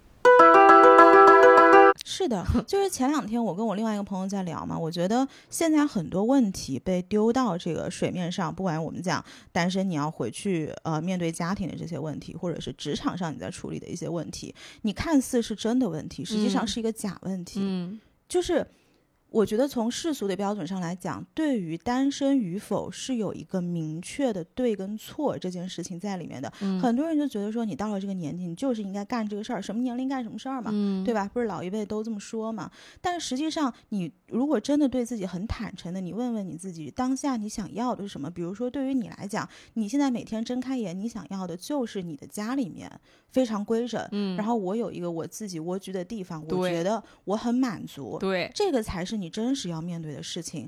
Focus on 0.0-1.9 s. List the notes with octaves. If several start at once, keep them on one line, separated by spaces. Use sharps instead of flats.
B4
E4
G4
E4
B4
E4
G4
E4
B4
E4
G4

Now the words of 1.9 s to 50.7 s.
是的，就是前两天我跟我另外一个朋友在聊嘛，我觉得现在很多问题被丢到这个水面上，不管我们讲单身你要回去呃面对家庭的这些问题，或者是职场上你在处理的一些问题，你看似是真的问题，实际上嗯是一个假问题。嗯就是我觉得从世俗的标准上来讲，对于单身与否是有一个明确的对跟错这件事情在里面的。嗯很多人就觉得说，你到了这个年纪，你就是应该干这个事儿，什么年龄干什么事儿嘛。嗯，对吧？不是老一辈都这么说嘛？但实际上，你如果真的对自己很坦诚的，你问问你自己，当下你想要的是什么？比如说，对于你来讲，你现在每天睁开眼，你想要的就是你的家里面非常规整，嗯，然后我有一个我自己蜗居的地方，我觉得我很满足。对。这个才是你真实要面对的事情。